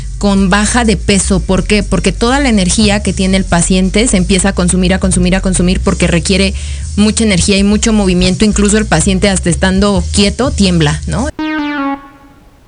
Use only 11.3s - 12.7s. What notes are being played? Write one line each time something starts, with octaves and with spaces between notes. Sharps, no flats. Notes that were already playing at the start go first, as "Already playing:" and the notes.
D#4
D4
C#4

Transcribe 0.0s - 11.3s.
con baja de peso. ¿Por qué? Porque toda la energía que tiene el paciente se empieza a consumir, a consumir, a consumir porque requiere mucha energía y mucho movimiento. Incluso el paciente hasta estando quieto tiembla, ¿no?